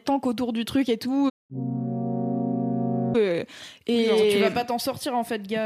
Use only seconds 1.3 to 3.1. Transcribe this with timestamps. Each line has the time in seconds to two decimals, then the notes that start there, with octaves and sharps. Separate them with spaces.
1.51 C3 F#3 A#3